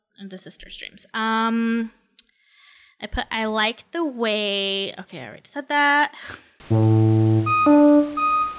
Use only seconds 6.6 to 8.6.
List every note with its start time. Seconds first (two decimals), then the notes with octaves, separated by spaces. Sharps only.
6.70 A2
7.46 D#6
7.66 D4
8.17 D#6